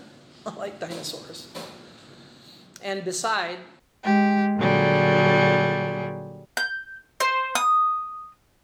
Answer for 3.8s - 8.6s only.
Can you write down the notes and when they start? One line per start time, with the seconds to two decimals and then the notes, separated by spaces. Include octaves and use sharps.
4.04 G#3 G4
4.58 A#2 D3 F#3 G3 G#4
6.57 G6
7.20 C5
7.55 D#6